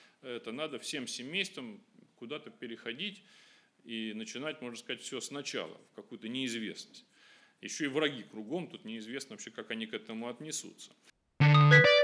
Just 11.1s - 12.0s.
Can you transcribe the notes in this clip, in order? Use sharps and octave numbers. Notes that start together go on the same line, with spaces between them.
D3
D#6
B4 G#6 B6
D5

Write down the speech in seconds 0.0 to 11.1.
это надо всем семействам куда-то переходить и начинать, можно сказать, все сначала, в какую-то неизвестность. Еще и враги кругом, тут неизвестно вообще, как они к этому отнесутся.